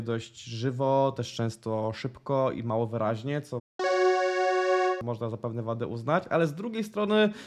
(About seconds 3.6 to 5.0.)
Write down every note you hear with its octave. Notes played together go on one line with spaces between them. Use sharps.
F#4 C#5